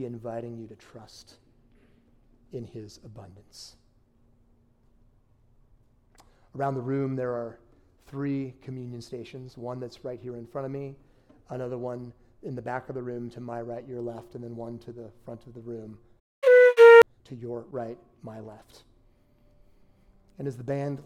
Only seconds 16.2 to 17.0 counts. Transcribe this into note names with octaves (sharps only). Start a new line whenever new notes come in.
C#5
B4
A#4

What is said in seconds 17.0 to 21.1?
to your right, my left. And as the band